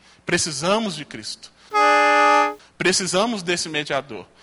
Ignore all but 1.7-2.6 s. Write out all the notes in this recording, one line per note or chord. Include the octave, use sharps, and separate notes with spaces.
D4 G#4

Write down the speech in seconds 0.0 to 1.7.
Precisamos de Cristo.